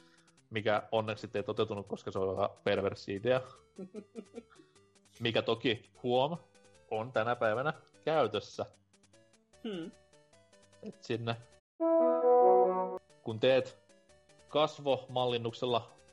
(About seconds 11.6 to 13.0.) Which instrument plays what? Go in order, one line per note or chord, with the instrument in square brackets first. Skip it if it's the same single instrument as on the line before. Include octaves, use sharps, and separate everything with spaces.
[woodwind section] E4
B3
B3
F#3
F#3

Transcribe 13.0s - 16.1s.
kun teet kasvomallinnuksella